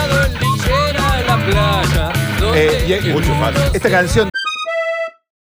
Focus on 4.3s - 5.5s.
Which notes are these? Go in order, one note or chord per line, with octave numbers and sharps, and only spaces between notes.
G6
D#6
D#6
E5